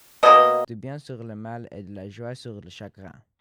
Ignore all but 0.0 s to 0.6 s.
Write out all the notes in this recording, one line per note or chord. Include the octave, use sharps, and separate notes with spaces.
B2 A#3 D#5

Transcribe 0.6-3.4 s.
du bien sur le mal et de la joie sur le chagrin.